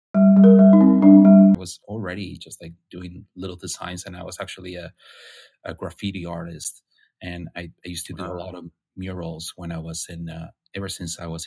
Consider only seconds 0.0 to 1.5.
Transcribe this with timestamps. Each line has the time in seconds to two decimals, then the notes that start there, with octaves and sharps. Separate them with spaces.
0.14 G3
0.37 G3
0.44 A#4
0.59 G3
0.73 D#4
0.81 C4
1.02 G3 D4
1.25 G3